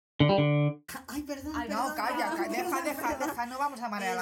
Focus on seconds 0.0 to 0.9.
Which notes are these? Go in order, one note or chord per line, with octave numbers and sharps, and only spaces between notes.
D3
G3
D3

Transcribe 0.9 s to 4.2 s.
Ay, perdón. Ay, perdón, No, calla, perdón, calla, deja, perdón, deja, deja, no vamos a marear a